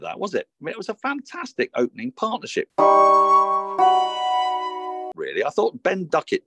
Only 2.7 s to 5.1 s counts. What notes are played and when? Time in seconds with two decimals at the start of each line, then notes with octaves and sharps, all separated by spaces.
2.78 G3 D#4 B5 C#6
3.78 F#4 B5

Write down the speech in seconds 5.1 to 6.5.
really. I thought Ben Duckett